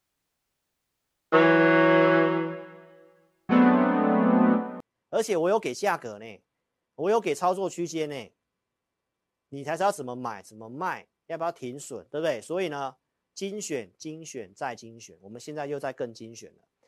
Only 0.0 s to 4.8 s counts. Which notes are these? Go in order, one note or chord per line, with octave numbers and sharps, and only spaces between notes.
E3 F#3
F#3 G#3 A3 B3 C4 D4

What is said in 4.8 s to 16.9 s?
而且我有给价格呢，我有给操作区间呢。你才知道怎么买，怎么卖，要不要停损，对不对？所以呢，精选、精选再精选，我们现在又在更精选了，